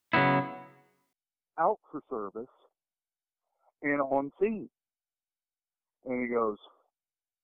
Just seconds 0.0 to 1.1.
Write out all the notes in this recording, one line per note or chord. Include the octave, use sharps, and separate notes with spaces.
C#3 F#3 B3 E4